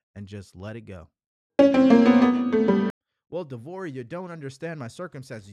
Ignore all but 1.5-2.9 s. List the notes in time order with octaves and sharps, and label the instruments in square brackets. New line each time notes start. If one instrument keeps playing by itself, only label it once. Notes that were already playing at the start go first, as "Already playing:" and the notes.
[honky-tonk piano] C#4
C4
A#3
B3
B3
A3
G3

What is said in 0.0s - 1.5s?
and just let it go.